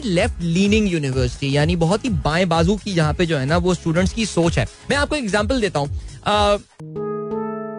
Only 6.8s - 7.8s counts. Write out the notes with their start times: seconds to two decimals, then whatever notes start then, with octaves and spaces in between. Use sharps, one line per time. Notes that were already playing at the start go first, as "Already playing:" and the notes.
Already playing: D#3
6.96 A3 G#4
7.31 A3 A4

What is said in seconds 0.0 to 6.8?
left leaning university यानी बहुत ही बाएँ बाजू की यहाँ पे जो है ना, वो स्टूडेंट्स की सोच है। मैं आपको एग्ज़ाम्पल देता हूँ।